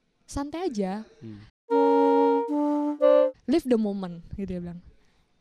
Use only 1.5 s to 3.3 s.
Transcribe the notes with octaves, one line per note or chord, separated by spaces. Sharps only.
C#4 A#4
D4
D4 C5